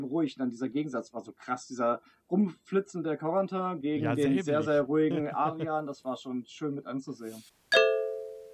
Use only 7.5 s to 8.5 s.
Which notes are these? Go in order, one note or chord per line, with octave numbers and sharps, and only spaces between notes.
A4 C5 E5 G#6